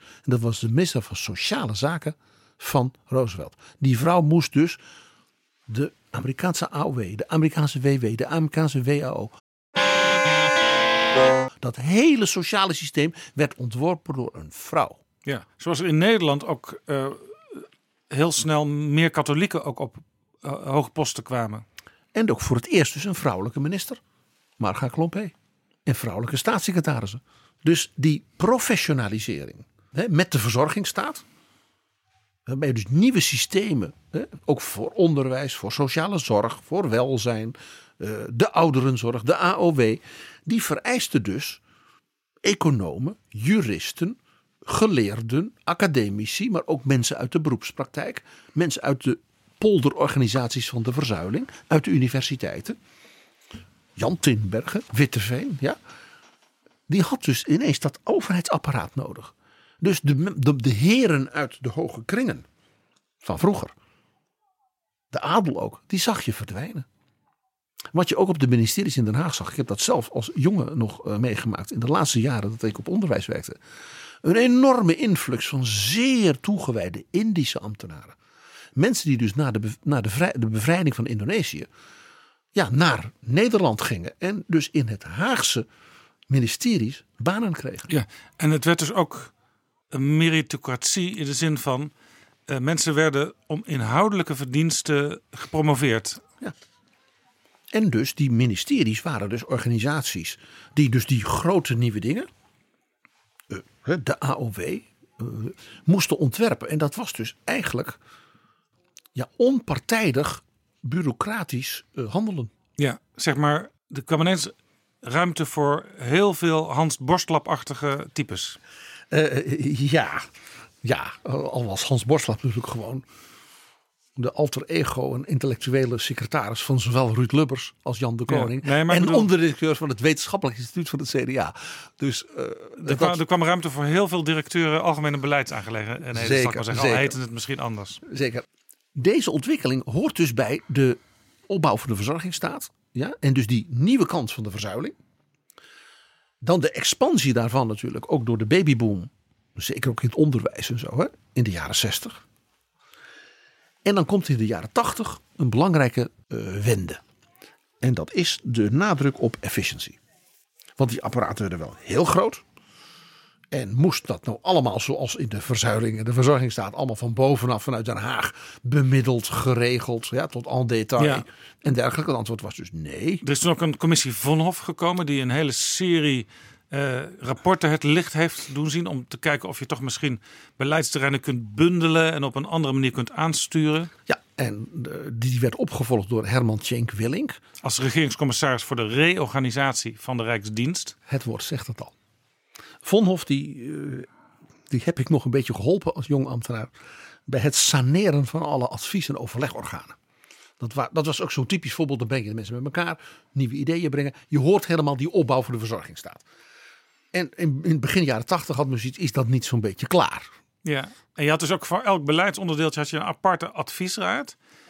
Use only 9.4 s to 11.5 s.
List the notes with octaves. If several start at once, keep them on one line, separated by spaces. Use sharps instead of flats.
F#3 G3 D4 C5 G#5
D#3
A#3 E4
C3 B3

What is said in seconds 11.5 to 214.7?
Dat hele sociale systeem werd ontworpen door een vrouw. Ja, zoals er in Nederland ook eh, heel snel meer katholieken ook op eh, hoge posten kwamen. En ook voor het eerst dus een vrouwelijke minister. Marga Klompé. En vrouwelijke staatssecretarissen. Dus die professionalisering hè, met de verzorgingsstaat. Waarbij dus nieuwe systemen, hè, ook voor onderwijs, voor sociale zorg, voor welzijn, de ouderenzorg, de AOW. Die vereisten dus economen, juristen, geleerden, academici, maar ook mensen uit de beroepspraktijk, mensen uit de polderorganisaties van de verzuiling, uit de universiteiten. Jan Tinbergen, Witteveen, ja. Die had dus ineens dat overheidsapparaat nodig. Dus de, de heren uit de hoge kringen van vroeger, de adel ook, die zag je verdwijnen. Wat je ook op de ministeries in Den Haag zag. Ik heb dat zelf als jongen nog uh, meegemaakt. In de laatste jaren dat ik op onderwijs werkte. Een enorme influx van zeer toegewijde Indische ambtenaren. Mensen die dus na de, na de, vrij, de bevrijding van Indonesië. Ja, naar Nederland gingen. En dus in het Haagse ministeries banen kregen. Ja, en het werd dus ook een meritocratie in de zin van. Uh, mensen werden om inhoudelijke verdiensten gepromoveerd. Ja. En dus die ministeries waren dus organisaties die dus die grote nieuwe dingen, uh, de AOW, uh, moesten ontwerpen. En dat was dus eigenlijk ja, onpartijdig, bureaucratisch uh, handelen. Ja, zeg maar, er kwam ineens ruimte voor heel veel Hans Borstlap-achtige types. ja, ja, al was Hans Borstlap natuurlijk gewoon de alter ego en intellectuele secretaris van zowel Ruud Lubbers als Jan de Koning. Ja, nee, en bedoel... onderdirecteur van het wetenschappelijk instituut van het CDA. Dus, uh, er, dat... kwam, er, kwam, ruimte voor heel veel directeuren algemene beleidsaangelegenheden. Zeker, zeggen, zeker. al heette het misschien anders. Zeker. Deze ontwikkeling hoort dus bij de opbouw van de verzorgingsstaat. Ja? En dus die nieuwe kant van de verzuiling. Dan de expansie daarvan natuurlijk, ook door de babyboom. Zeker ook in het onderwijs en zo, hè? in de jaren zestig. En dan komt in de jaren 80 een belangrijke uh, wende. En dat is de nadruk op efficiëntie. Want die apparaten werden wel heel groot. En moest dat nou allemaal zoals in de verzuiling en de verzorgingsstaat allemaal van bovenaf vanuit Den Haag bemiddeld, geregeld, ja, tot en detail ja. en dergelijke. Het antwoord was dus nee. Er is toen ook een commissie Vonhof gekomen die een hele serie uh, rapporten het licht heeft doen zien om te kijken of je toch misschien beleidsterreinen kunt bundelen en op een andere manier kunt aansturen. Ja, en die werd opgevolgd door Herman Tjenk Willink. Als regeringscommissaris voor de reorganisatie van de Rijksdienst. Het woord zegt het al. Vonhof, die, uh, die heb ik nog een beetje geholpen als jong ambtenaar bij het saneren van alle advies- en overlegorganen. Dat, wa dat, was ook zo'n typisch voorbeeld. Dan breng je de mensen met elkaar, nieuwe ideeën brengen. Je hoort helemaal die opbouw voor de verzorgingsstaat. En in, in begin jaren tachtig had men zoiets, is dat niet zo'n beetje klaar? Ja, en je had dus ook voor elk beleidsonderdeeltje had je een aparte adviesraad.